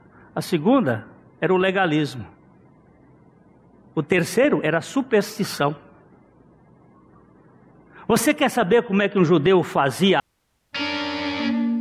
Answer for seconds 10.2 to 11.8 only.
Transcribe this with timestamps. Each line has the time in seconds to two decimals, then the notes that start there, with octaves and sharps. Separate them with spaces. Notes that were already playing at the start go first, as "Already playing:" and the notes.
10.75 C#4 D4 A#4
11.39 A#3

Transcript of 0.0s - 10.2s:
A segunda era o legalismo. O terceiro era superstição. Você quer saber como é que um judeu fazia